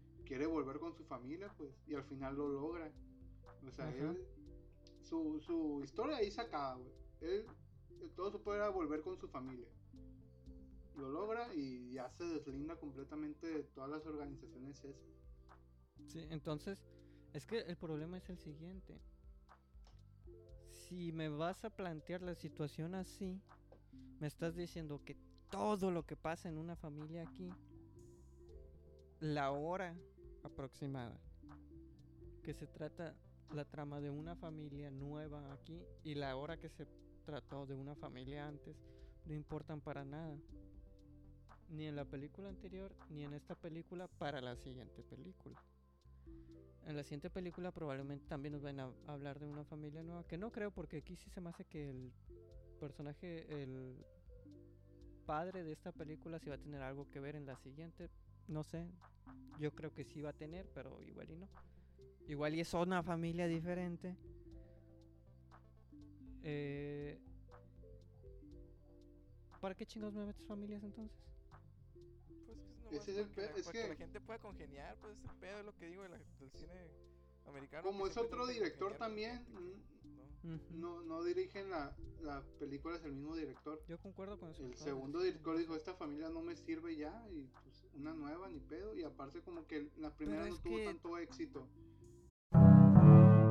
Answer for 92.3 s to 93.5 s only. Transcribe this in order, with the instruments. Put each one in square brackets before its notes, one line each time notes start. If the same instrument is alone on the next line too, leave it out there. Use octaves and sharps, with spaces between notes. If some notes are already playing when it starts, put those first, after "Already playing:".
[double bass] G2 [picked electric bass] C3 E3
[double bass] A2 [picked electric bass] D3 F#3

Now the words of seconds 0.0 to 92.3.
quiere volver con su familia, pues, y al final lo logra. O sea, él, su, su historia ahí se acaba, güey. Él, todo su poder era volver con su familia. Lo logra y ya se deslinda completamente de todas las organizaciones esas. Sí, entonces, es que el problema es el siguiente. Si me vas a plantear la situación así, me estás diciendo que todo lo que pasa en una familia aquí, la hora aproximada, que se trata la trama de una familia nueva aquí y la hora que se trató de una familia antes, no importan para nada. Ni en la película anterior, ni en esta película para la siguiente película. En la siguiente película probablemente también nos van a hablar de una familia nueva, que no creo porque aquí sí se me hace que el personaje, el padre de esta película sí va a tener algo que ver en la siguiente. No sé, yo creo que sí va a tener, pero igual y no. Igual y es una familia diferente. Eh, ¿Para qué chingados me metes familias entonces? Pues es nomás Ese es el para que, la, es para que que- la gente pueda congeniar, pues el pedo es lo que digo de la- del cine americano. Como que es otro director con también, ¿no? Ujú. No, no dirigen la, la película, es el mismo director. Yo concuerdo con eso. El segundo director dijo, esta familia no me sirve ya, y pues una nueva, ni pedo, y aparte como que la primera Pero no tuvo que- tanto éxito.